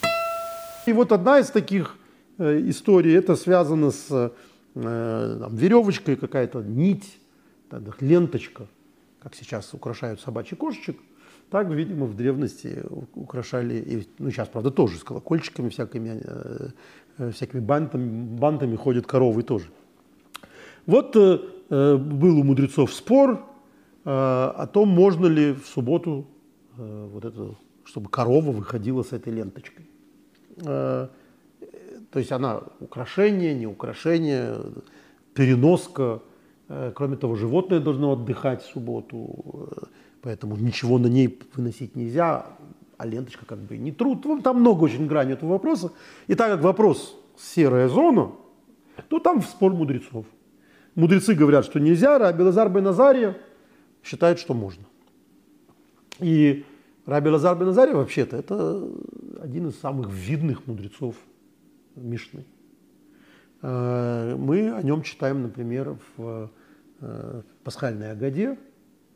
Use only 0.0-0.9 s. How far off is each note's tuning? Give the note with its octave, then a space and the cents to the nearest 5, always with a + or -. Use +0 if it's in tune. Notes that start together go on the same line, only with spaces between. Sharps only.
E5 +30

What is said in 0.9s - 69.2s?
И вот одна из таких э, историй, это связано с э, там, веревочкой, какая-то нить, ленточка, как сейчас украшают собачий кошечек– так, видимо, в древности украшали, и, ну сейчас, правда, тоже с колокольчиками, всякими, э, э, всякими бантами, бантами ходят коровы тоже. Вот э, э, был у мудрецов спор э, о том, можно ли в субботу э, вот это, чтобы корова выходила с этой ленточкой. Э, то есть она украшение, не украшение, переноска. Э, кроме того, животное должно отдыхать в субботу. Поэтому ничего на ней выносить нельзя, а ленточка как бы не труд. Там много очень граней этого вопроса. И так как вопрос серая зона, то там спор мудрецов. Мудрецы говорят, что нельзя, Раби Лазар бен Назария считает, что можно. И Раби Лазар бен вообще-то это один из самых видных мудрецов Мишны. Э, мы о нем читаем, например, в э, Пасхальной Агаде,